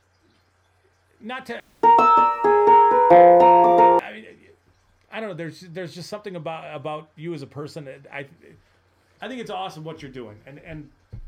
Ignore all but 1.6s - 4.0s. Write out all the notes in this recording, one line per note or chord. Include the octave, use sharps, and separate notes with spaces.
A#4
E6
D5
G#4
A#4
B4
F3
A#5
D6
A#4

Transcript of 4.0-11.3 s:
I mean, I don't know. There's there's just something about about you as a person. I I think it's awesome what you're doing, and and